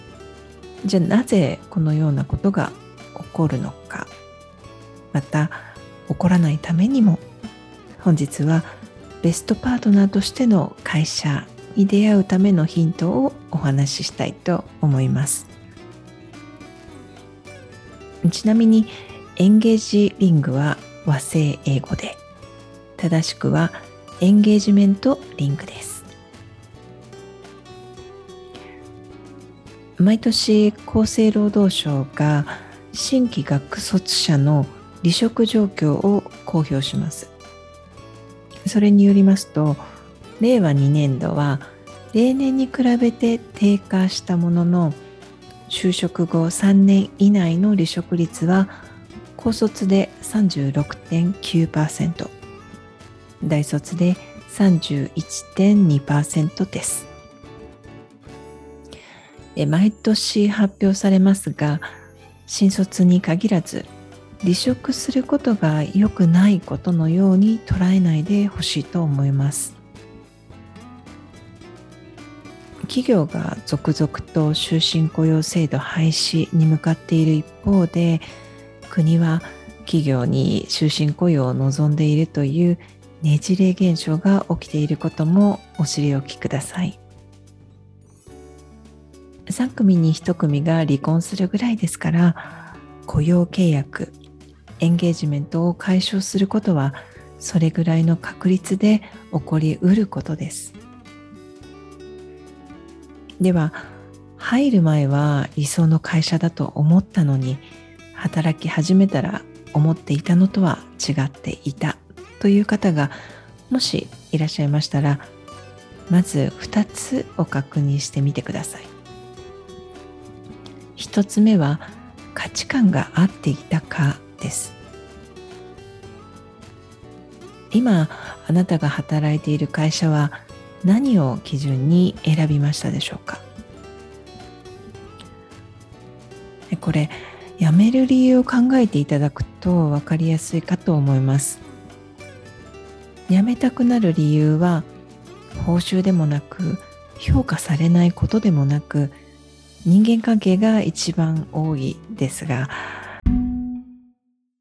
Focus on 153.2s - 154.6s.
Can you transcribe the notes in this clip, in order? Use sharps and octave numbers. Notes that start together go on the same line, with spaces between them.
B3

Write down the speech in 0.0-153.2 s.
じゃあなぜこのようなことが起こるのか。また起こらないためにも本日はベストパートナーとしての会社に出会うためのヒントをお話ししたいと思います。ちなみにエンゲージリングは和製英語で正しくはエンゲージメントリングです。毎年厚生労働省が新規学卒者の離職状況を公表します。それによりますと、令和2年度は 例年に比べて低下したものの、就職後3年以内の離職率は 高卒で36.9%、大卒で 31.2%です。毎年発表されますが、新卒に限らず離職することが良くないことのように捉えないでほしいと思います。企業が続々と終身雇用制度廃止に向かっている一方で国は企業に終身雇用を望んでいるというねじれ現象が起きていることもお知りおきください。3組に1組が離婚するぐらいですから 雇用契約エンゲージメントを解消することはそれぐらいの確率で起こりうることです。では入る前は理想の会社だと思ったのに働き始めたら思っていたのとは違っていたという方がもしいらっしゃいましたら まず2つお確認してみてください。1つ目は 価値観が合っていたかです。今あなたが働いている会社は何を基準に選びましたでしょうか？これ辞める理由を考えていただくと分かりやすいかと思います。辞めたくなる理由は報酬でもなく評価されないことでもなく人間関係が一番多いですが